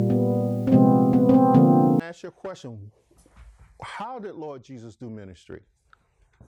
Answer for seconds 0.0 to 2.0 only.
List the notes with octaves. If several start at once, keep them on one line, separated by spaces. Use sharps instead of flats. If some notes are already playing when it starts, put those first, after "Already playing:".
Already playing: A#2 G3 A#3
B3
C4
C3 F3 G#3 B3
B3
C4
B3
D3 F3 A#3 C4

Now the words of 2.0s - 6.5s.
to ask you a question. How did Lord Jesus do ministry?